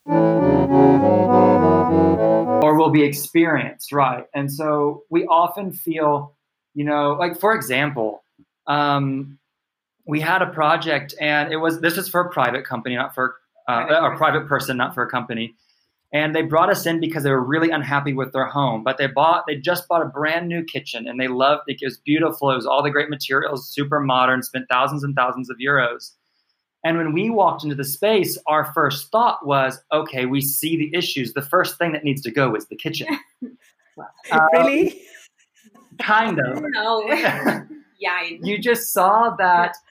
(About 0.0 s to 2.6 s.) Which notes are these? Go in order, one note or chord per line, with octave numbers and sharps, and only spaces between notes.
A2 E3 D4
E4
E2 C#3 F#3 D4
E2 C#3 F#3 C#4
G#2 F#3
G#2 F#3 B3
F#2 E3
F#2 E3
A2 E3 A3
A3
A2 B3